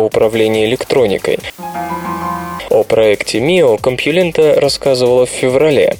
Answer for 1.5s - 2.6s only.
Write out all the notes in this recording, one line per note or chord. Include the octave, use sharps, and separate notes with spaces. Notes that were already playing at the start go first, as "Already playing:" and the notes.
F3 G#5
E2 F5
F3 B5
E2 C6
F3 C6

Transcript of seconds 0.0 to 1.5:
управления электроникой.